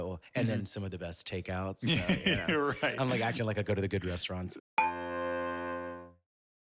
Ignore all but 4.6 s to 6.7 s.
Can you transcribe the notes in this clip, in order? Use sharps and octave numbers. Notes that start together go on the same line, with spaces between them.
F2 C5 A5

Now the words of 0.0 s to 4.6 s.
So, and then some of the best takeouts. So. You're right. I'm like acting like I go to the good restaurants.